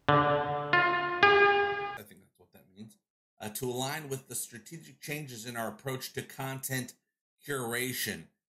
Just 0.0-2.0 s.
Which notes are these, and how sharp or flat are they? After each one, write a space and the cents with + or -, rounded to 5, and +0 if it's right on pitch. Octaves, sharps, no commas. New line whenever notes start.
D3 -15
F4 +15
G#4 -45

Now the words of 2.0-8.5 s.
I think that's what that means. Uh, to align with the strategic changes in our approach to content curation.